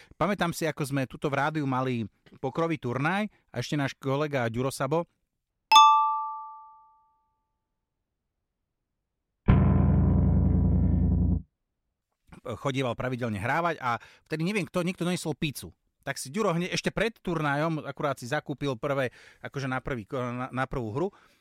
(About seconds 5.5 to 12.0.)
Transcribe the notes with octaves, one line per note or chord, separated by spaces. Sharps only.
A5 D6
B1 F2 D3 G3